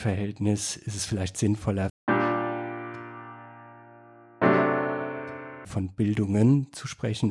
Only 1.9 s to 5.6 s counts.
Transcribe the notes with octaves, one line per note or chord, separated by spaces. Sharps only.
A#2 G3 D4 G4
C3 F#3 A3 D4 G4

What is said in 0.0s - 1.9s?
Verhältnis? Ist es vielleicht sinnvoller,